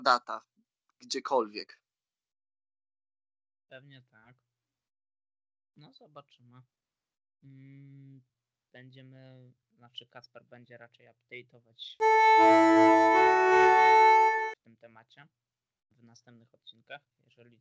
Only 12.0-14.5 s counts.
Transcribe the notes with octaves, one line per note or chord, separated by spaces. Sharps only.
A4
E4
A4
F#4
A4